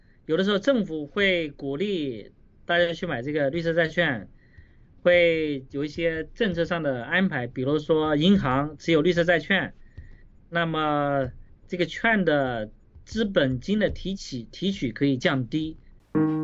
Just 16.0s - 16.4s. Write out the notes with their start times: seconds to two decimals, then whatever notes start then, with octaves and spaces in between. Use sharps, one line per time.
16.15 D#3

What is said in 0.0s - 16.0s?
有的时候政府会鼓励大家去买这个绿色债券，会有一些政策上的安排，比如说银行持有绿色债券，那么这个券的资本金的提取提取可以降低，